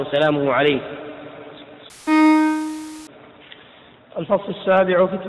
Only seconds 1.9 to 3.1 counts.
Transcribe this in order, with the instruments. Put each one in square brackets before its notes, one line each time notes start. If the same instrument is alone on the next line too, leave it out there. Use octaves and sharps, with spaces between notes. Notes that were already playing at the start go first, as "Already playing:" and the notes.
[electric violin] D#4